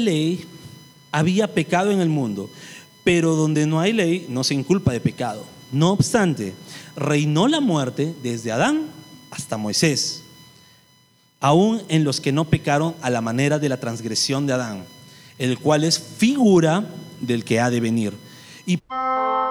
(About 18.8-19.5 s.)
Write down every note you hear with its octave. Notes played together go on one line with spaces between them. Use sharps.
C4 C6
A3